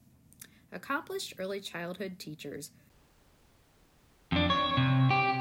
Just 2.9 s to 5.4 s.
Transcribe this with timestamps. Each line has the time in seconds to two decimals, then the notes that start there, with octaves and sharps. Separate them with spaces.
4.32 F2 D4
4.50 C#5
4.77 C3
5.10 G4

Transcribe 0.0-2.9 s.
Accomplished early childhood teachers